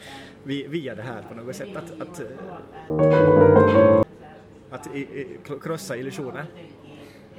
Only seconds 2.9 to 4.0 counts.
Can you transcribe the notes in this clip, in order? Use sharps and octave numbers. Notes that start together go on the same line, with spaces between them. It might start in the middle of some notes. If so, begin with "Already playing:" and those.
Already playing: D#2
D#3 C#5
G1 B4
B4
G2 A#4
A3 C5
A2 C#5